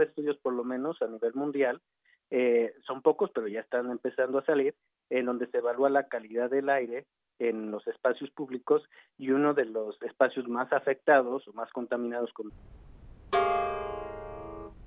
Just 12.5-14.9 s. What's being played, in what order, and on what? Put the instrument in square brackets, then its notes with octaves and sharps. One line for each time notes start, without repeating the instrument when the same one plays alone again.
[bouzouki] A2 G#3 A#3 [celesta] G4 F5